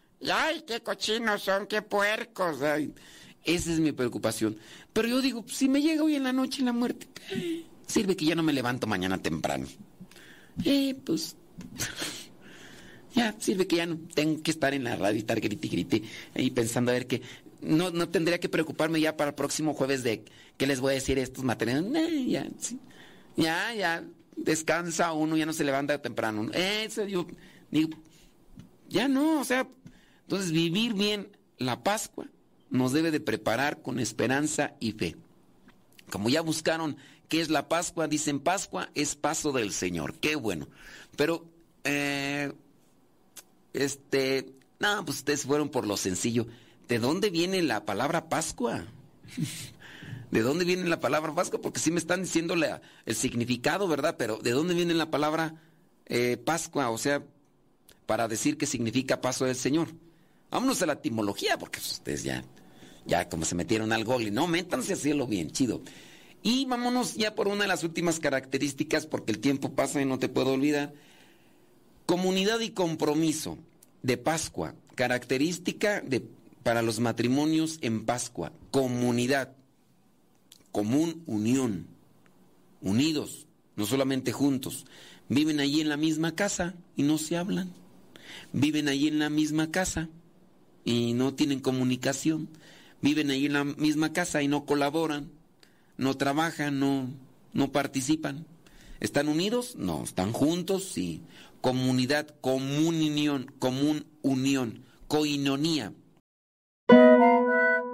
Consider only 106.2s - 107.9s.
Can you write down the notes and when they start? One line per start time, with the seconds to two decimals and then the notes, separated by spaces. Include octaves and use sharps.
106.89 B3 B4 D#5
107.19 F5 A#5
107.47 E5 F#6